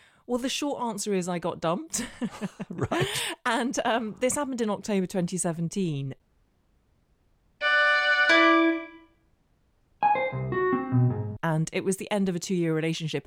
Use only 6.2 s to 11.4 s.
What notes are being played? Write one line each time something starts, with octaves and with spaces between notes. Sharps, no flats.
D5 F#5
E4 D6
G#5
C5
C2
F#4
C4
B2
G#2